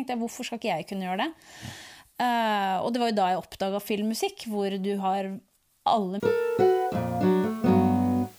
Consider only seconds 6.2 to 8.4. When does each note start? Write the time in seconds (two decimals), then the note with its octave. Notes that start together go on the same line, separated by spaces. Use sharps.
6.23 A4 A#4
6.59 F#4 B4 F#5
6.92 F2 A#2
7.21 F#3 D4
7.43 A3
7.64 G2 F#3 B3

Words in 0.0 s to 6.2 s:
tenkte jeg, hvorfor skal ikke jeg kunne gjøre det? Uh, og det var jo da jeg oppdaga filmmusikk, hvor du har alle